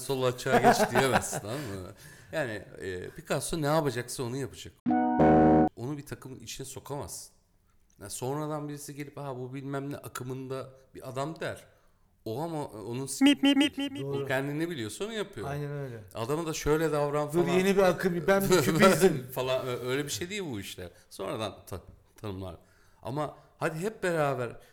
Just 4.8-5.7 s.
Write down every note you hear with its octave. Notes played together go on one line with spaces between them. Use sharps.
B3 D#4 F#5
D#2 E3 G#3 F#5